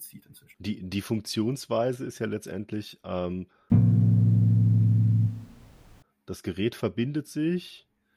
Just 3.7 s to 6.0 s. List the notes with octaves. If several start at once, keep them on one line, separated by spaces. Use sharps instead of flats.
A2 C3 F3 A#3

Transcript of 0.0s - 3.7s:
zieht inzwischen. Die, die Funktionsweise ist ja letztendlich, ähm,